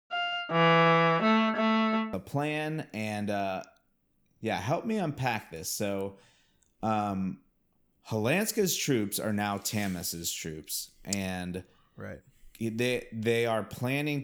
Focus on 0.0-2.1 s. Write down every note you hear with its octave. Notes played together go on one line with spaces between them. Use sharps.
F5
E3
A3
A3